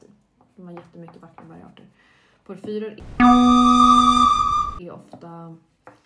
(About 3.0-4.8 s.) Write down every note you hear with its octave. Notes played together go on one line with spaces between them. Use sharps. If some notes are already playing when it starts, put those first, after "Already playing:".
B3 D6 D#6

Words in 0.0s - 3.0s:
i. De har jättemycket vackra bergarter. Porfyrer